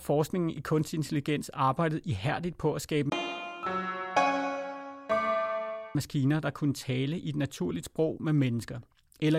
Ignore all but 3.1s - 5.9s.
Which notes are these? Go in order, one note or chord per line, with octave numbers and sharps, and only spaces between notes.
F4
F#3 E6
C#4 C#5 F#5 G#5
A3 D6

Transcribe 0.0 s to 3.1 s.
forskningen i kunstig intelligens arbejdet ihærdigt på at skabe